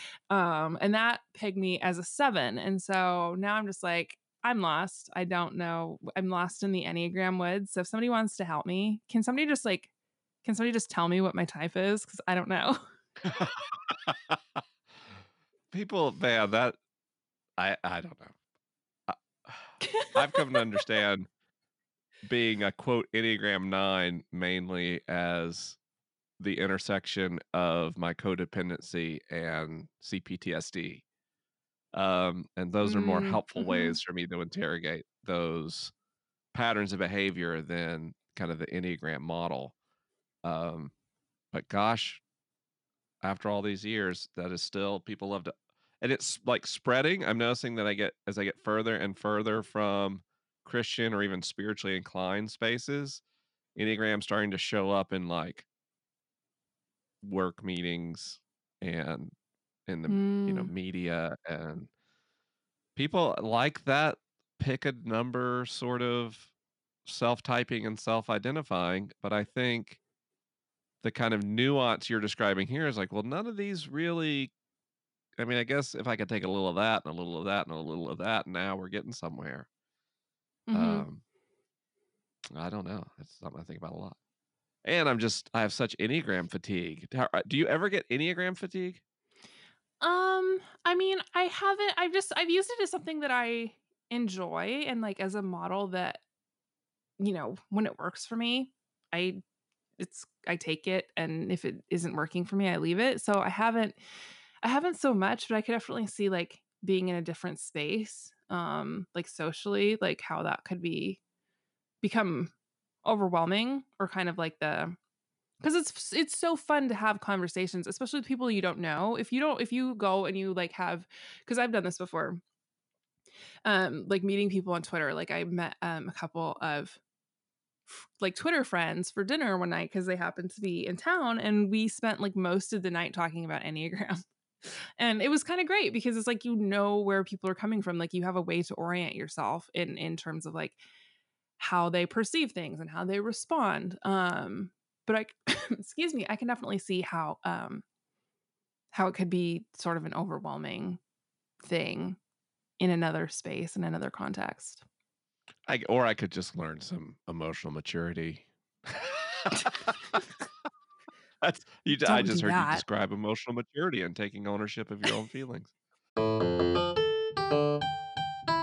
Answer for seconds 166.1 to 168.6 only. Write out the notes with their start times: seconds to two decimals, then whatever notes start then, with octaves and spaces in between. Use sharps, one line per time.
166.17 A2
166.41 F2
166.60 F2
166.75 F3
166.96 A4
167.37 G4
167.51 D3
167.82 G5
168.17 G5
168.48 E4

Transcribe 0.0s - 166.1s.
Um, and that pegged me as a seven. And so now I'm just like, I'm lost. I don't know. I'm lost in the Enneagram woods. So if somebody wants to help me, can somebody just like can somebody just tell me what my type is? Because I don't know. People, man, that I I don't know. I, I've come to understand being a quote Enneagram nine mainly as the intersection of my codependency and CPTSD. Um, and those are more mm, helpful mm-hmm. ways for me to interrogate those patterns of behavior than kind of the Enneagram model. Um, but gosh, after all these years that is still people love to and it's like spreading. I'm noticing that I get as I get further and further from Christian or even spiritually inclined spaces, Enneagram starting to show up in like work meetings and in the mm. you know mm. media and people like that pick a number sort of self-typing and self-identifying but i think the kind of nuance you're describing here is like well none of these really i mean i guess if i could take a little of that and a little of that and a little of that now we're getting somewhere. Mm-hmm. um i don't know. It's something i think about a lot. And i'm just i have such enneagram fatigue. Do you ever get enneagram fatigue? Um, I mean, I haven't I've just I've used it as something that I enjoy and like as a model that you know, when it works for me, I it's I take it and if it isn't working for me, I leave it. So I haven't I haven't so much, but I could definitely see like being in a different space, um, like socially, like how that could be become overwhelming or kind of like the because it's it's so fun to have conversations especially with people you don't know if you don't if you go and you like have because i've done this before um like meeting people on twitter like i met um a couple of like twitter friends for dinner one night because they happened to be in town and we spent like most of the night talking about enneagram and it was kind of great because it's like you know where people are coming from like you have a way to orient yourself in in terms of like how they perceive things and how they respond um but I excuse me, I can definitely see how um how it could be sort of an overwhelming thing in another space in another context. I or I could just learn some emotional maturity. That's you. Don't I just heard that. you describe emotional maturity and taking ownership of your own feelings.